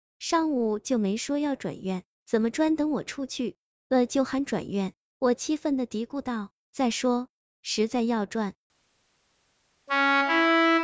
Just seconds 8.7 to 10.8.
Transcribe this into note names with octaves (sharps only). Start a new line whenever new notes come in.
C#4
E4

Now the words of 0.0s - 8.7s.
上午就没说要转院，怎么专等我出去了就喊转院？我气愤的嘀咕道。再说，实在要转，